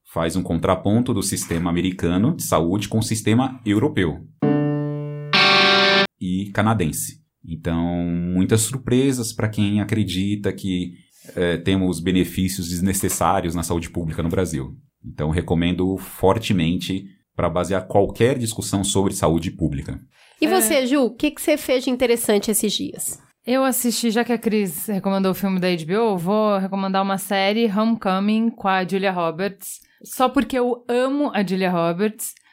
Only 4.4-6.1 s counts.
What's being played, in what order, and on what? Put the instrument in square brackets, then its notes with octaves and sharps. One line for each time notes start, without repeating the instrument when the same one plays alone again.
[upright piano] D3
[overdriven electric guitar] G3 F#4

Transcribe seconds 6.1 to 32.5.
e canadense. Então, muitas surpresas para quem acredita que é, temos benefícios desnecessários na saúde pública no Brasil. Então, recomendo fortemente para basear qualquer discussão sobre saúde pública. E você, Ju, o que, que você fez de interessante esses dias? Eu assisti, já que a Cris recomendou o filme da HBO, vou recomendar uma série, Homecoming, com a Julia Roberts. Só porque eu amo a Julia Roberts.